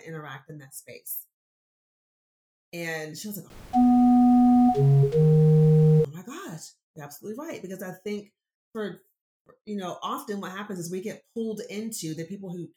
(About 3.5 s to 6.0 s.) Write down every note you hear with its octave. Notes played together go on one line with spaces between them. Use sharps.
B3
C#3
D#3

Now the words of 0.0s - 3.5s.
and interact in that space. And she was like,